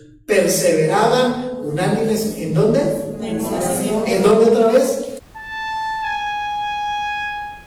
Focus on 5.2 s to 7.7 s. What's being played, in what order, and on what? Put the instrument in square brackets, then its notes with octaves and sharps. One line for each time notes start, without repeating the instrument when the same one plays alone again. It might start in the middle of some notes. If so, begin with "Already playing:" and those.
[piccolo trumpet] A5
G#5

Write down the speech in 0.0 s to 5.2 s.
perseveraban unánimes. ¿En dónde? ¿En dónde otra vez?